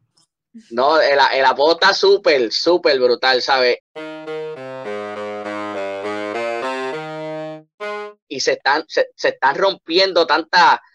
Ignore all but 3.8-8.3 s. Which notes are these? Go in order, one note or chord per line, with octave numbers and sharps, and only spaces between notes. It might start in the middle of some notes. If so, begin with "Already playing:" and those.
D#3
D#3
C3
G#2
G#2
G#2
G2
G#2
A#2
C3
D#3
G#3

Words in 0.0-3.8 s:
No, el, el apodo está súper, súper brutal, ¿sabes?